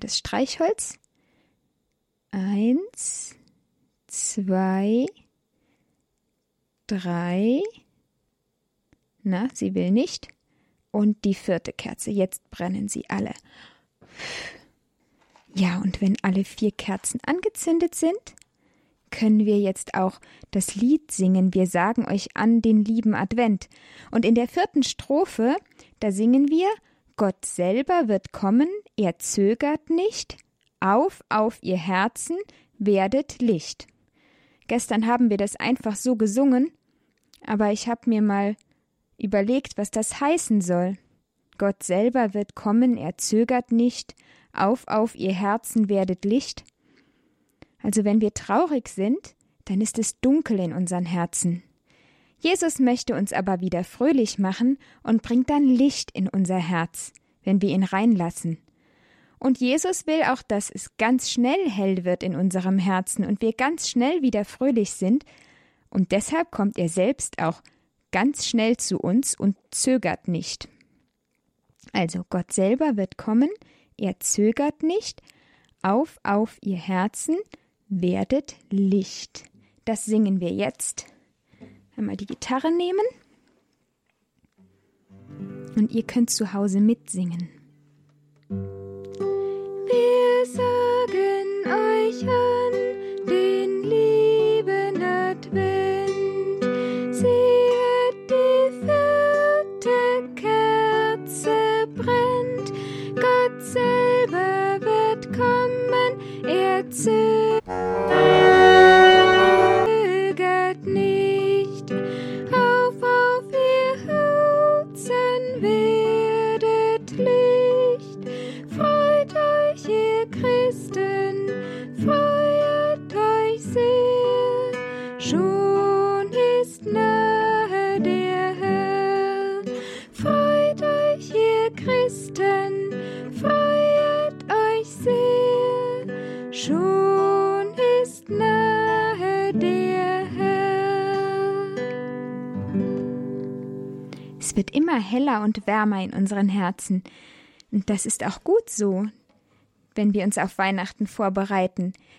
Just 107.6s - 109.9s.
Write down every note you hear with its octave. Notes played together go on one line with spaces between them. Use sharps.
F#2
G3
D#3 F#4
F#2
F#2
F#3
G3
A2
G3
A2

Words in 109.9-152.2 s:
Schon ist nahe der Herr. Freut euch, ihr Christen, freut euch sehr. Schon ist nahe der Herr. Es wird immer heller und wärmer in unseren Herzen. Und das ist auch gut so, wenn wir uns auf Weihnachten vorbereiten.